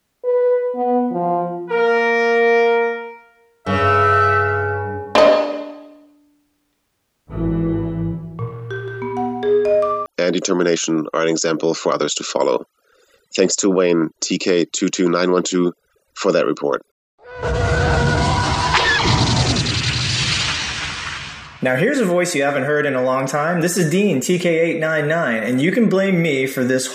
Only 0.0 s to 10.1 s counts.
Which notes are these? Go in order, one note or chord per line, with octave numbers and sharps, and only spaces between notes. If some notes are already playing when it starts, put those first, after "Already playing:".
B4
B3
F3
A#3 A#4
G2 C#3 E5
D4 D#5
G#1 E3
A#2
G4
G4
B3
F#5
G#4
D#5
D6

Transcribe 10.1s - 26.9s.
and determination are an example for others to follow. Thanks to Wayne TK22912 for that report. Now, here's a voice you haven't heard in a long time. This is Dean, TK899, and you can blame me for this